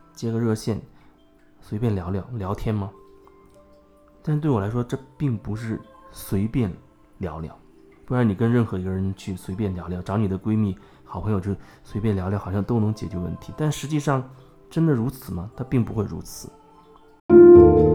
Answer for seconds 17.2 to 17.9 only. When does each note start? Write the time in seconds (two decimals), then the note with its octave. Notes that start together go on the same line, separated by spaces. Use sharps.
17.29 D#3 F4
17.55 D#2 A4